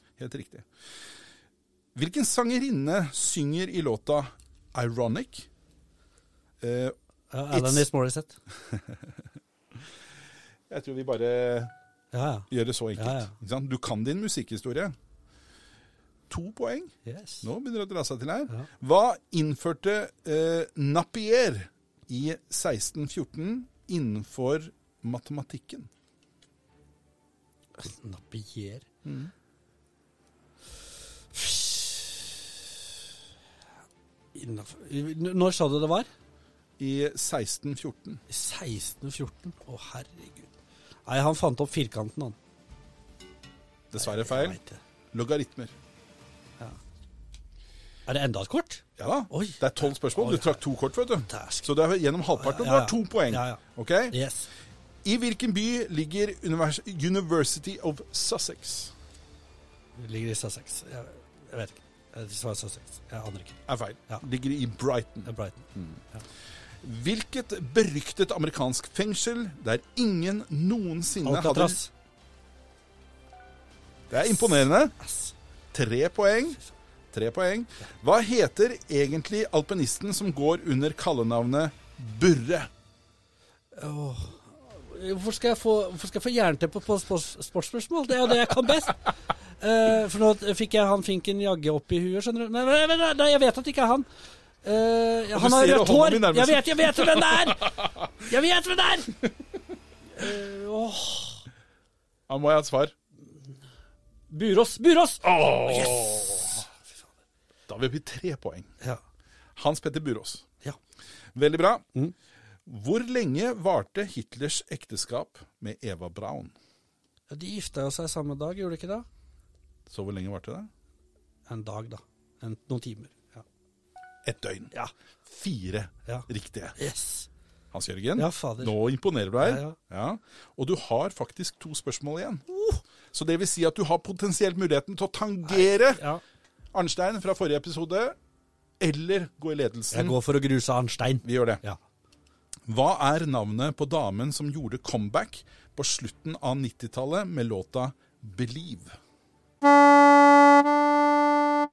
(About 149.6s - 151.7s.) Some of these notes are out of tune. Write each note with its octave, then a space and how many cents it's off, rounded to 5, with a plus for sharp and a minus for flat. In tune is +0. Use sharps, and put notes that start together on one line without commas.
D4 -45
D4 -5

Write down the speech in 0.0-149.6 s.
helt riktig. Hvilken sangerinne synger i låta 'Ironic'? Uh, Alanis Morissette. jeg tror vi bare Ja, ja. gjør det så enkelt. Ja? Du kan din musikkhistorie. To poeng. Yes. Nå begynner det å dra seg til her. Hva innførte uh, Napier i 1614 innenfor matematikken? Napier. Innenfor Når sa du det var? I 1614. I 1614? Å, herregud. Nei, han fant opp firkanten, han. Dessverre feil. Logaritmer. Ja. Er det enda et kort? Ja da. Oi. Det er tolv spørsmål. Oi. Du trakk to kort, vet du. Dersk. Så det er gjennom halvparten, du har to poeng. Ja, ja. Ok? Yes. I hvilken by ligger univers University of Sussex? Det ligger i Sussex. Jeg vet ikke. Sussex. Jeg aner ikke. Er feil. Ja. Ligger i Brighton. Brighton. Mm. Ja. Hvilket beryktet amerikansk fengsel der ingen noensinne hadde Alcatraz. Det er imponerende. Tre poeng. Tre poeng. Hva heter egentlig alpinisten som går under kallenavnet Burre? Hvorfor skal jeg få, hvorfor skal jeg få jernteppe på sportsspørsmål? Det er jo det jeg kan best. Eh, for nå fikk jeg han finken jagge opp i huet, skjønner du. Nei, nei, nei, nei, jeg vet at det ikke er han. Uh, han har rødt hår. Jeg vet, jeg vet hvem det er! Jeg vet hvem det er! Uh, åh. Da må jeg ha et svar. Burås! Burås! Da vil vi tre poeng. Ja. Hans Petter Burås. ja. Veldig bra. Mm. Hvor lenge varte Hitlers ekteskap med Eva Braun? Ja, De gifta seg samme dag, gjorde de ikke det? Så hvor lenge varte det? En dag, da. En, noen timer. Ja. Et døgn. ja. Fire Ja. riktige. Yes. Hans Jørgen, Ja, fader. nå imponerer du her. Ja, Ja. Og du har faktisk to spørsmål igjen. Så det vil si at du har potensielt muligheten til å tangere. Arnstein fra forrige episode, eller gå i ledelsen. Jeg går for å gruse Arnstein. Vi gjør det. Ja. Hva er navnet på damen som gjorde comeback på slutten av 90-tallet med låta 'Believe'?